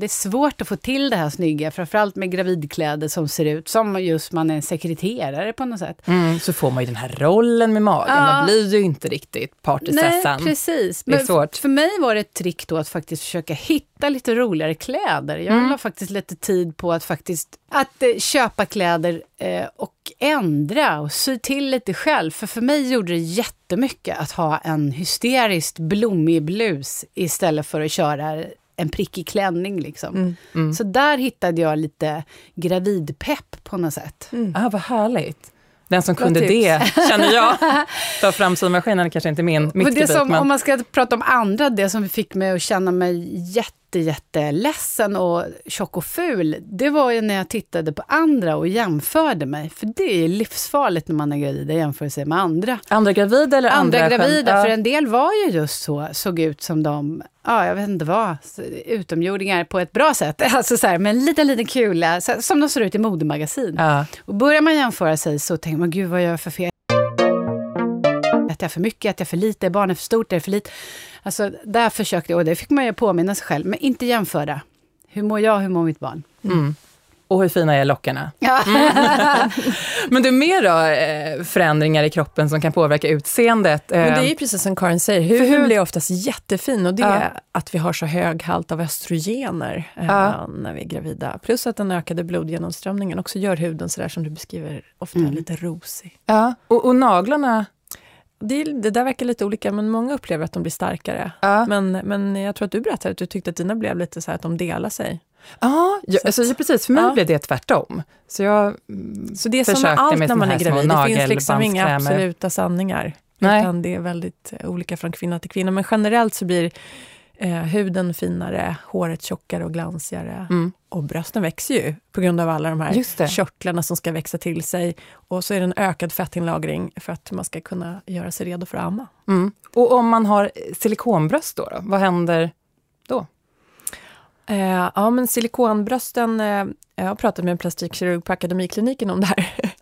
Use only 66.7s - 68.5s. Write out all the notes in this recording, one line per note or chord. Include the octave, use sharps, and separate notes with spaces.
A#2 C5 D5
F3 A#3 C#5 D#5
A#2
F3 A#3
D3 D5 E5
D#5 F5
A#3 D4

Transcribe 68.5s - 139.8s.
Äter jag för mycket? Äter jag för lite? Är barnet för stort? Är det för lite? Alltså där försökte jag, och det fick man ju påminna sig själv, men inte jämföra. Hur mår jag, hur mår mitt barn? Mm. Och hur fina är lockarna? Ja. Mm. Men du, mer då, eh, förändringar i kroppen som kan påverka utseendet? Men det är ju precis som Karin säger, huden blir oftast jättefin och det ja. är att vi har så hög halt av östrogener eh, ja. när vi är gravida. Plus att den ökade blodgenomströmningen också gör huden sådär som du beskriver, ofta mm. lite rosig. Ja, och, och naglarna? Det, det, där verkar lite olika, men många upplever att de blir starkare. Ja. Men, men jag tror att du berättade att du tyckte att dina blev lite så att de delar sig. Ja, jag, alltså, precis. För mig ja. blev det tvärtom. Så jag Så det är som med allt när man är gravid, det finns liksom inga absoluta sanningar. Nej. Utan det är väldigt olika från kvinna till kvinna. Men generellt så blir eh, huden finare, håret tjockare och glansigare. Mm. Och brösten växer ju på grund av alla de här körtlarna som ska växa till sig. Och så är det en ökad fettinlagring för att man ska kunna göra sig redo för att amma. Mm. Och om man har silikonbröst då, då, vad händer då? Eh, ja, men silikonbrösten, eh, jag har pratat med en plastikkirurg på Akademikliniken om det här.